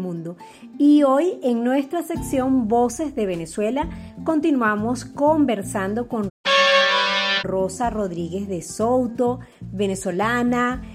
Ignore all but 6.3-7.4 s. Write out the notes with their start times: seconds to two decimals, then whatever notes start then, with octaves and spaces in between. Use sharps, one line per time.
6.46 G3 C#5
6.89 B4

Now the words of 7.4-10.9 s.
Rosa Rodríguez de Souto, venezolana,